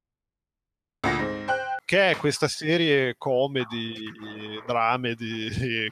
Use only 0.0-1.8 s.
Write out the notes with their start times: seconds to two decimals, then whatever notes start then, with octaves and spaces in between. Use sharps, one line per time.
1.04 D2 A#2 F#5 A#6
1.19 G#2 C4
1.48 C5 G5 F#6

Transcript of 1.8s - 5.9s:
che è questa serie comedy, dramedy,